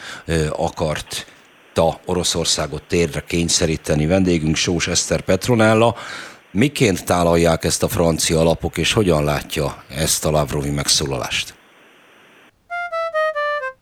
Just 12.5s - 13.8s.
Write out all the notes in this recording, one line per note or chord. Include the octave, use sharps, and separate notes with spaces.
F5
E5
D#5
D5
C5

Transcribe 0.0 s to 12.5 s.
eh, akart tudta Oroszországot térre kényszeríteni. Vendégünk Sós Eszter Petronella. Miként tálalják ezt a francia alapok, és hogyan látja ezt a Lavrovi megszólalást?